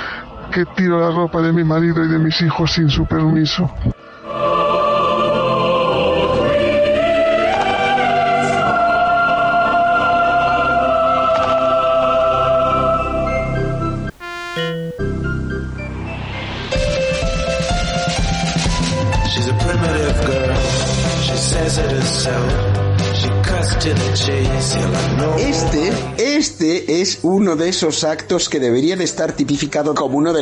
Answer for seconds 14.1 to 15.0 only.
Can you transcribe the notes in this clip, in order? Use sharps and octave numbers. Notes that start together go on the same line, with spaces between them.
F4
E3 B4 A#6 F#7